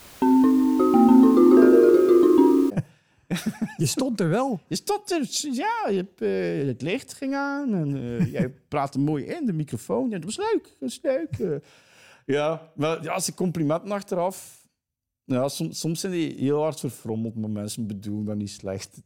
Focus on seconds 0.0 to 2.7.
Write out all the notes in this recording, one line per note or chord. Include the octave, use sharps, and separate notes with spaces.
C4
D#4
F#4
A#3
C4
D#4
F4
F#4
A#4
G#4
A#4
G#4
F#4
F4
D#4
C#4